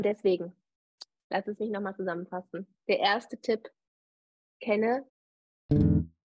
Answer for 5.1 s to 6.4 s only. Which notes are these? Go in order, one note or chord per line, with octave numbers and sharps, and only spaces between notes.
E2 G#2 D3